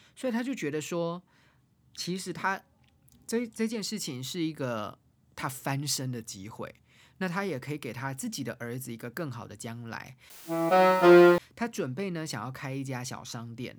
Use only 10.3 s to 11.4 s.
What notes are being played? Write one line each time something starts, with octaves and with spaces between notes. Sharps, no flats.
E3
F#3
F3